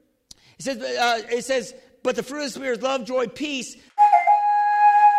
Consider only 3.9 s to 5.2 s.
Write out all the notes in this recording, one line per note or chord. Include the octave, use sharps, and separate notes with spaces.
G#5
F5
G#5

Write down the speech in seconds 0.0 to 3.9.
it says, uh, it says, but the fruit of the Spirit is love, joy, peace.